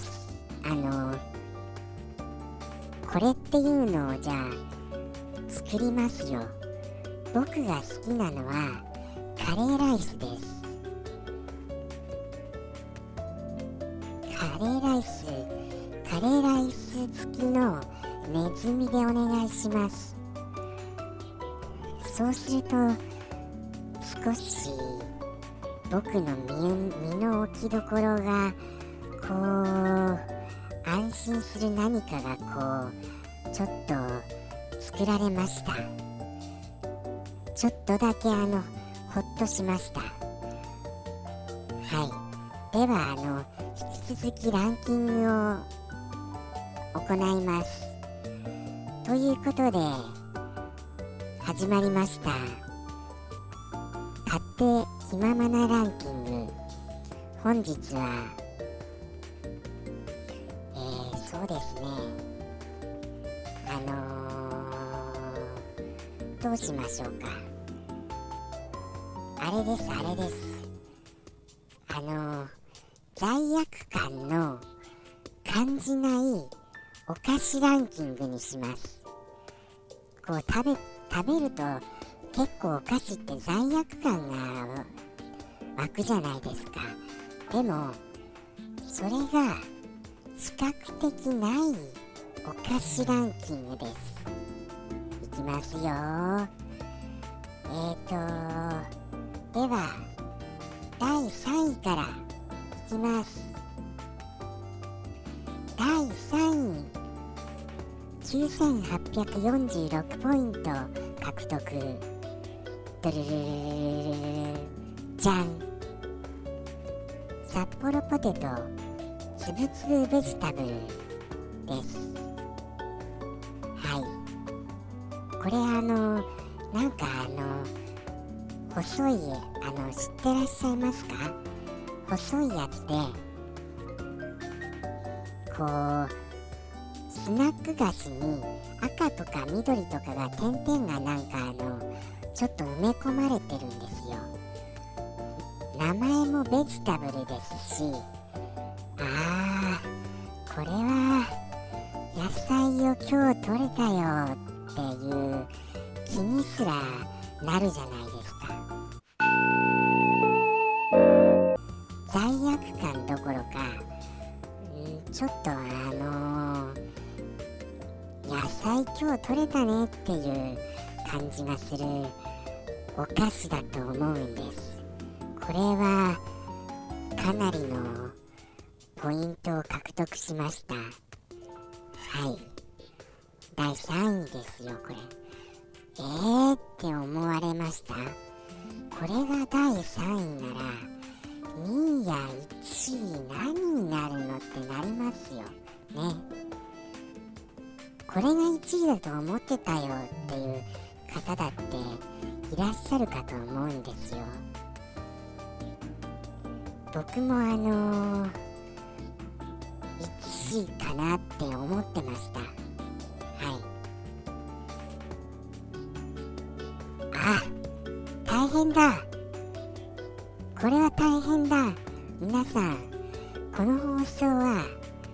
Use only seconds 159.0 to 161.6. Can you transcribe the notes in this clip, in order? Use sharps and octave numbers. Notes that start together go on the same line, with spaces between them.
B1 A5 F#6
A4
F#2 A#3 D#4 C5 D5 D#5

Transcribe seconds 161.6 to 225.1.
罪悪感どころかちょっとあのー、野菜今日取れたねっていう感じがするお菓子だと思うんです。これはかなりのポイントを獲得しました。はい。第3位ですよこれ。えーって思われました。こ れが第3位なら 2位や 1位何になるのってなりますよ。ね。これが1位だと思ってたよ っていう方だっていらっしゃるかと思うんですよ。僕もあのー、1位かなって思ってました。はい。あ大変だ。これは大変だ。皆さんこの放送は